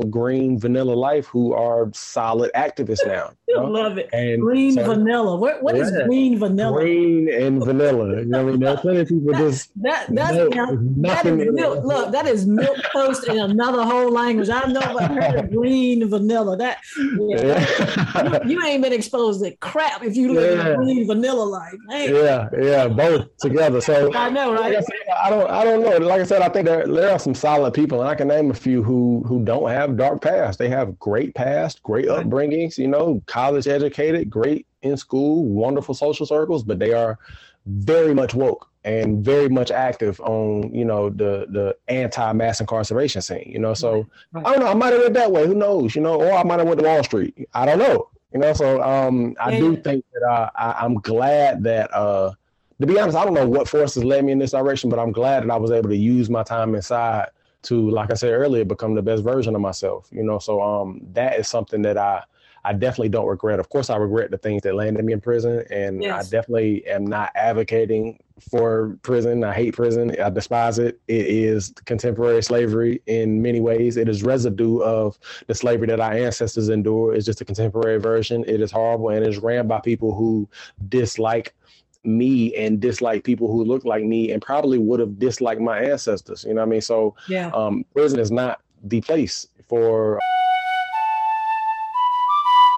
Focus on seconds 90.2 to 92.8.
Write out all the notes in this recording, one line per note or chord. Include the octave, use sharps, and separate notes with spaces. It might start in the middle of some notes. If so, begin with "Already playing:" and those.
Already playing: F#5
A5
B5
B5
D6
B5